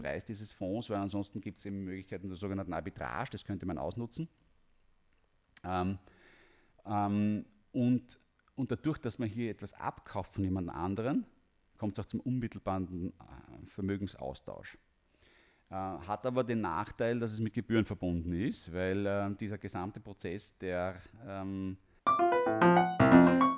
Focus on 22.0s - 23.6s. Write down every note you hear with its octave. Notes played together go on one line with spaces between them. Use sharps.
D6
F4
B4
A2
F3
F#5
C2
F2
C4
C#6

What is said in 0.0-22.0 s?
Preis dieses Fonds, weil ansonsten gibt es eben Möglichkeiten der sogenannten Arbitrage, das könnte man ausnutzen. Ähm, ähm, und, und dadurch, dass man hier etwas abkauft von jemand anderen, kommt es auch zum unmittelbaren äh, Vermögensaustausch. hat aber den Nachteil, dass es mit Gebühren verbunden ist, weil äh, dieser gesamte Prozess der ähm,